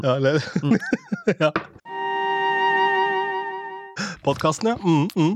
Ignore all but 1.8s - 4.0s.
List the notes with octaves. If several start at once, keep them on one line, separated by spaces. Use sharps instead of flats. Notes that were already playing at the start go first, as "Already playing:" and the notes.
G4 A#5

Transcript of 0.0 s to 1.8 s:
Ja, eller ja.